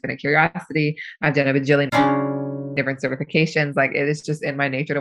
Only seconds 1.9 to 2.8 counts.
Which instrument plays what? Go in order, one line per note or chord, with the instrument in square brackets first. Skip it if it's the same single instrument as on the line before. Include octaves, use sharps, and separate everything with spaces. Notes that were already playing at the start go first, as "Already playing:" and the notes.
[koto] C#3 F#3 C#4 D4 E4 F4